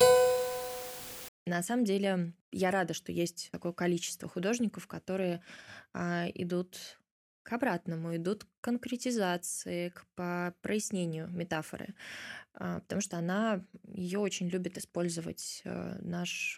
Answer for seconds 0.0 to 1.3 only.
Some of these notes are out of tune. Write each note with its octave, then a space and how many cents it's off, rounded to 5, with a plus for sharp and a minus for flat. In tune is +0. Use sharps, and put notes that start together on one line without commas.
B4 +30 F#5 +0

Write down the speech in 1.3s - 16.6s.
на самом деле я рада, что есть такое количество художников, которые э, идут к обратному, идут к конкретизации, к прояснению метафоры, а, потому что она ее очень любит использовать э, наш